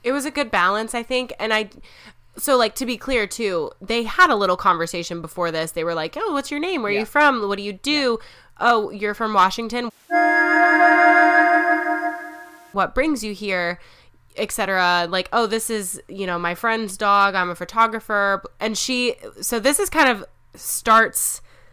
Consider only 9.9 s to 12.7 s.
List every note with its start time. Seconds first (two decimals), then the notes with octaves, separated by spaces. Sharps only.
10.10 D#4 F4 F5 G#6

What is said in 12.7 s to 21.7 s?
What brings you here? Etc like oh this is you know my friend's dog. I'm a photographer. And she so this is kind of starts